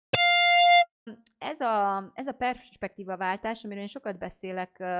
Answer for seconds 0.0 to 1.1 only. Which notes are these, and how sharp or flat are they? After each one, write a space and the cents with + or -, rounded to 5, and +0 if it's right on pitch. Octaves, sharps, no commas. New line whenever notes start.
F5 +5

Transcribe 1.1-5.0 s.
ez a, ez a perspektíva váltás, amiről én sokat beszélek